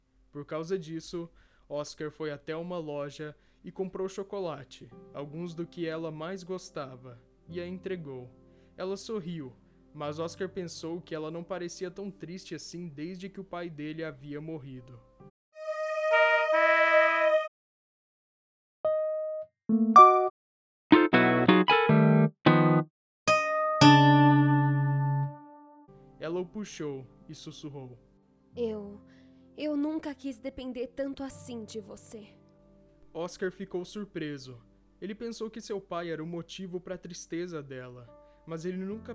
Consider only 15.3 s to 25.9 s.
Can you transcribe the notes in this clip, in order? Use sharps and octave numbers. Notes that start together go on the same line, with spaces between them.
D#5
A#4
E4
D#5
A3 A#3
F#4 D#5 F#5 D6
D#4 F4 G4 A4 C5
B1 B2 F#3 E4 F#4 B4
F#3 D#4 F4 F#4 G#4
A4 A#4 G#5 B5
D#3 G3 A3
D#3 F3 B3
D#5
C#3 D4 A5 A6